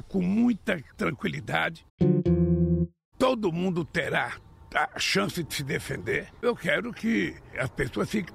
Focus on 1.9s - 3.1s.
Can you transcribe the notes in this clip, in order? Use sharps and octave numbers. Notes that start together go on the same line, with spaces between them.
D3 F3 F#3
E2 E3 F3